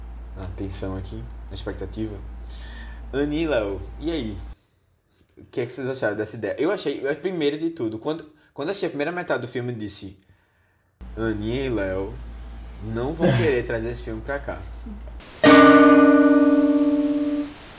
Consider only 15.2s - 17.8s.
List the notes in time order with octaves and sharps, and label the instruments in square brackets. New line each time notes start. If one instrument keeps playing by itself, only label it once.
[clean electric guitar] C#4 D4 A#4 D#5